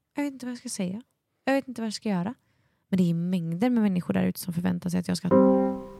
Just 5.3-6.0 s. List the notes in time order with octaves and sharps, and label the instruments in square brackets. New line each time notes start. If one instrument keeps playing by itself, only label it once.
[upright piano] G3 C4